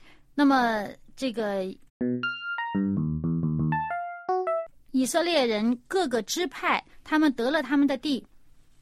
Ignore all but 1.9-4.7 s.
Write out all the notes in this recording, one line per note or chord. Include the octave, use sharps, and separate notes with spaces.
B2
F6
A#5
G2
D#2
E2
D#2
D#2
A5
F5
F#4
E5